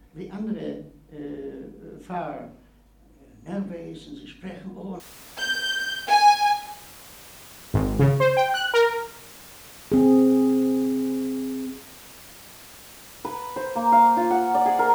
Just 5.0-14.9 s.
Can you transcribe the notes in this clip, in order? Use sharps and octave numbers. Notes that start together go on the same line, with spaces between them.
G6
G#5
G#1
C#3
C5
G5
F#6
A#4
C4 G#4
B4
C5
A#3
F5
F4
F#5
D5
G#4
A#4